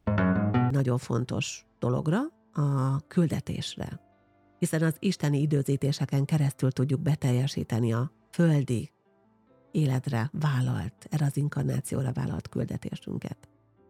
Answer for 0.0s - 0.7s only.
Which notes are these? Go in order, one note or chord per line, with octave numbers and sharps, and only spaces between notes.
G#2
F#2
G#2
B2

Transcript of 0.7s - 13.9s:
nagyon fontos dologra, a küldetésre. Hiszen az isteni időzítéseken keresztül tudjuk beteljesíteni a földi életre vállalt, erre az inkarnációra vállalt küldetésünket.